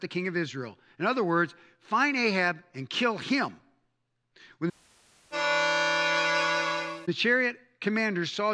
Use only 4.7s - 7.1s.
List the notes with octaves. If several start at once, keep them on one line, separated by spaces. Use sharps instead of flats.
E3 D4 C#5